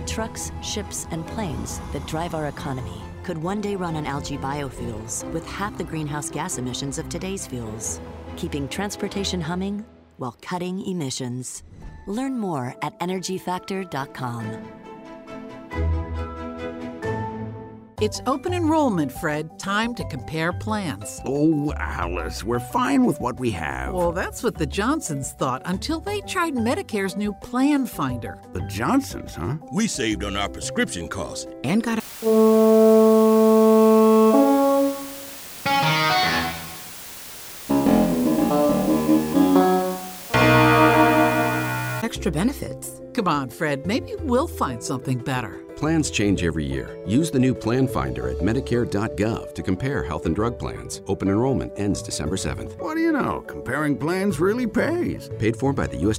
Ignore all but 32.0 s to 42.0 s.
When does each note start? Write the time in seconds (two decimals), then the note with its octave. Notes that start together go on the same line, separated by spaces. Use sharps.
32.24 A3
34.33 C#4
35.66 C#4
35.83 D#3
36.10 F#4
36.23 E2
37.69 C#2
37.85 F1
38.10 E2
38.25 D#2
38.38 A#1
38.50 D3
38.68 D#1
38.87 D#2
39.08 D#2
39.34 F#2
39.55 F#3
40.34 B1 A#3 D#4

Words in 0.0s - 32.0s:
trucks, ships, and planes that drive our economy could one day run on algae biofuels with half the greenhouse gas emissions of today's fuels, keeping transportation humming while cutting emissions. Learn more at energyfactor.com. It's open enrollment, Fred. Time to compare plans. Oh, Alice, we're fine with what we have. Well, that's what the Johnsons thought until they tried Medicare's new Plan Finder. The Johnsons, huh? We saved on our prescription costs and got